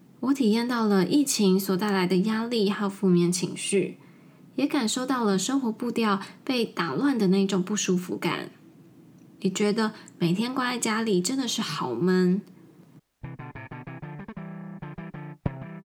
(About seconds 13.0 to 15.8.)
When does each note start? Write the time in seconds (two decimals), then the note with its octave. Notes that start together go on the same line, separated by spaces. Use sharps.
13.23 C3 E3
13.39 B2 D3
13.55 A2 C3
13.71 B2 D3
13.87 C3 E3
14.02 D3 F3
14.19 G3
14.28 A3
14.37 E3 G3
14.82 D3 F3
14.98 E3 G3
15.14 D3 F3
15.45 C3 E3
15.61 E3 G3